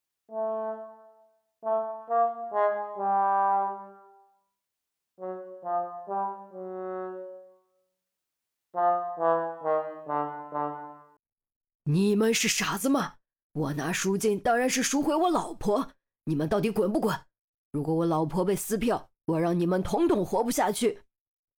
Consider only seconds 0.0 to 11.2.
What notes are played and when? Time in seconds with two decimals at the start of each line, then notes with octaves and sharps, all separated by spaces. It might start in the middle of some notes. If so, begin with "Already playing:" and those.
0.31 A3
1.64 A3
2.09 A#3
2.53 G#3
2.98 G3
5.20 F#3
5.64 F3
6.09 G3
6.53 F#3
8.75 F3
9.19 E3
9.64 D#3
10.08 D3
10.53 D3